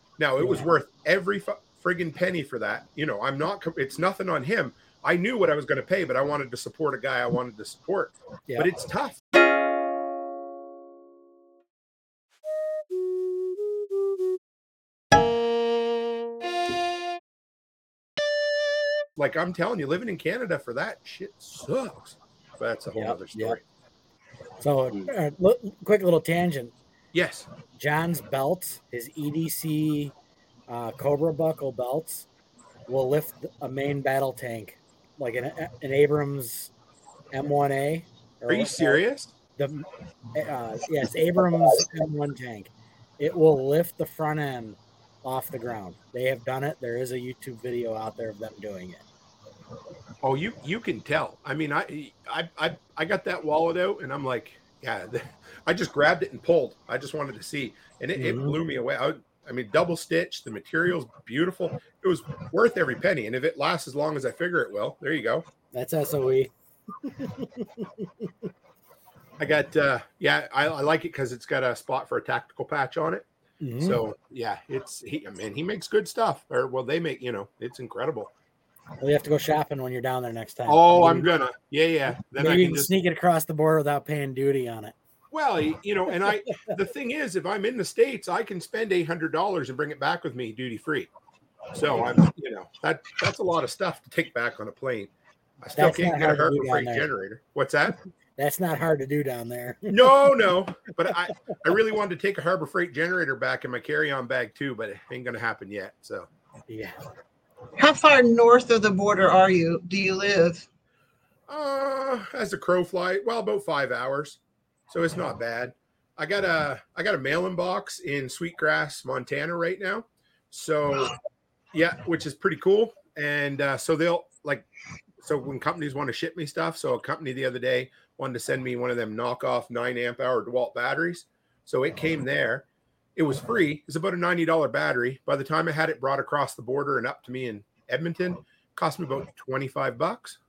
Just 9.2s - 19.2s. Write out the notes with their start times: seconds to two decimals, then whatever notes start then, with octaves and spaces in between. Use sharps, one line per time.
9.33 C#4 F4 G#4 D#5
12.45 D#5
12.90 F#4
13.57 G#4
13.90 G4
14.18 F#4
15.12 A#3 E5 G#5
16.42 F4 F5
18.18 D5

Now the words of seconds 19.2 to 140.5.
Like I'm telling you, living in Canada for that shit sucks. But that's a whole Yep, other yep. story. So, uh, look, quick little tangent. Yes. John's belts, his EDC uh, Cobra buckle belts, will lift a main battle tank, like an, an Abrams M1A. Are you serious? The uh, yes, Abrams M1 tank. It will lift the front end off the ground. They have done it. There is a YouTube video out there of them doing it. Oh, you you can tell. I mean, I I I, I got that wallet out, and I'm like, yeah. I just grabbed it and pulled. I just wanted to see, and it, it Mhm. blew me away. I, I mean, double stitched. The material's beautiful. It was worth every penny. And if it lasts as long as I figure it will, there you go. That's. SOE. I got uh yeah, I, I like it because it's got a spot for a tactical patch on it. Mhm. So yeah, it's he I mean he makes good stuff. Or well, they make you know it's incredible. Well, you have to go shopping when you're down there next time. Oh, I'm gonna yeah yeah. Then Maybe I you can can just sneak it across the border without paying duty on it. Well you know, and I the thing is, if I'm in the states, I can spend eight hundred dollars and bring it back with me duty free. So I'm you know that that's a lot of stuff to take back on a plane. I still That's can't get a hard to do Harbor Freight generator. What's that? That's not hard to do down there. No, no. But I, I really wanted to take a Harbor Freight generator back in my carry-on bag too, but it ain't gonna happen yet. So Yeah. How far north of the border are you? Do you live? uh as a crow fly, well, about five hours. So it's not bad. I got a I got a mailing box in Sweetgrass, Montana right now. So yeah, which is pretty cool. And uh, so they'll like so when companies want to ship me stuff, so a company the other day wanted to send me one of them knockoff nine amp hour DeWalt batteries. So it came there. It was free. It's about a ninety dollar battery. By the time I had it brought across the border and up to me in Edmonton, cost me about twenty five bucks.